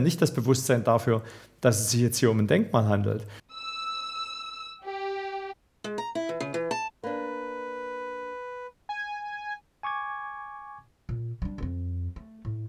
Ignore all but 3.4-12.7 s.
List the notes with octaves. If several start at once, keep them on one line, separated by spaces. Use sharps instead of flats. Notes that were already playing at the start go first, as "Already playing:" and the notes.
E6
G4
G#3
A#5
E4
E3
C#3
E3
A5
A#3 D4 B4
G#5
G#5 C#6 D6 G#6
A#2
G3 D4
D#1 F2
A3
A2